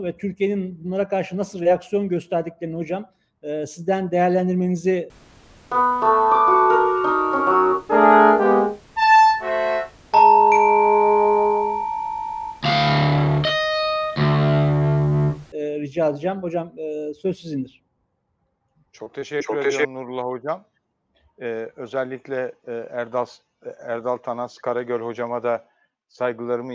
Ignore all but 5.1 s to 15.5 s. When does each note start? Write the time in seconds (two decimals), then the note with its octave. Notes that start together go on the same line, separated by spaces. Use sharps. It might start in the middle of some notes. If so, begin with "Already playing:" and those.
5.71 B3
6.02 A3
6.31 D6
6.48 F#4
6.70 A#4
7.04 D#4
7.33 C#4
7.47 F#3
7.89 A3 D4 G#4 A#4
8.38 G#3 A#3 B3 G4
8.97 A5
9.41 A3 F#4 C5 E5
10.14 G#3 A5 A#5
10.52 D7
12.64 D2 F5
13.45 D#5
14.17 D2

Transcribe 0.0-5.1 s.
ve Türkiye'nin bunlara karşı nasıl reaksiyon gösterdiklerini hocam e, sizden değerlendirmenizi